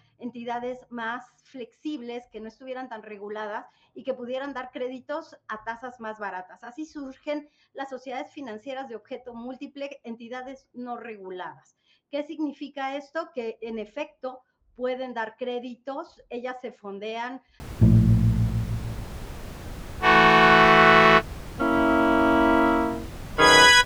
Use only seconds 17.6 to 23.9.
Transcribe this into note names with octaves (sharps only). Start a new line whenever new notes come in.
A#1 A2
E3 A3 F#4
A#3 C#4 E4
F#2 D#3 G#4 B4 B5 G#6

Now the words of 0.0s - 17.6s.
entidades más flexibles, que no estuvieran tan reguladas y que pudieran dar créditos a tasas más baratas. Así surgen las sociedades financieras de objeto múltiple, entidades no reguladas. ¿Qué significa esto? Que en efecto pueden dar créditos, ellas se fondean